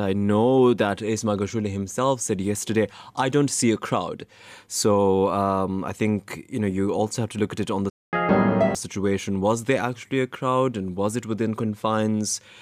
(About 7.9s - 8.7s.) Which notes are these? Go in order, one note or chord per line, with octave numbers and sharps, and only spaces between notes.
F3 G#4 D#5 F5
F#2 A2 D#3 F#3 G3 B3 C#4
E5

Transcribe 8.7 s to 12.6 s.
situation. Was there actually a crowd, and was it within confines?